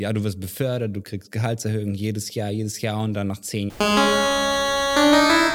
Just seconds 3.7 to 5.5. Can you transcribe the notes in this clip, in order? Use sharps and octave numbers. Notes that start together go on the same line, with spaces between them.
G#3
C#4
D4
D#4
E4